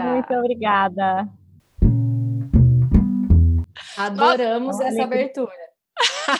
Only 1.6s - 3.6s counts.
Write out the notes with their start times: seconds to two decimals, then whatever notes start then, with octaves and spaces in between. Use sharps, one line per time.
1.82 A#2 C#3
2.54 D#2 B2
2.92 G3 B3
3.30 E2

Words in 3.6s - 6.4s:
Adoramos nossa, essa abertura.